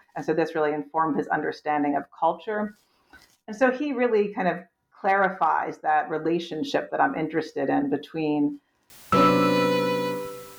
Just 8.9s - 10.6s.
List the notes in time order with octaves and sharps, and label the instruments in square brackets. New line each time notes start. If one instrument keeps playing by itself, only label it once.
[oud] C3 C#4 [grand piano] F#3 B3 D4 [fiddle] B4 [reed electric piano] E6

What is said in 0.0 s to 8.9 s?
And so this really informed his understanding of culture. And so he really kind of clarifies that relationship that I'm interested in between